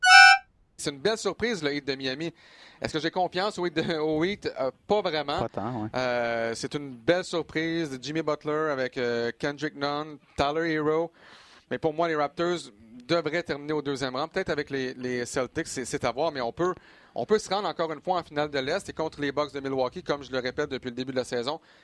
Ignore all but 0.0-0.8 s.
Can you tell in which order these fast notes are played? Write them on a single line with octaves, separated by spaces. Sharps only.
F#6 F#5 E6 G5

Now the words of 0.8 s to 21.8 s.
C'est une belle surprise, le Heat de Miami. Est-ce que j'ai confiance au Heat? au Heat? Euh, pas vraiment. Pas tant, c'est une belle surprise. Jimmy Butler avec Kendrick Nunn, Tyler Hero. Mais pour moi, les Raptors devraient terminer au deuxième rang. Peut-être avec les, les Celtics, c'est à voir, mais on peut, on peut se rendre encore une fois en finale de l'Est et contre les Bucks de Milwaukee, comme je le répète depuis le début de la saison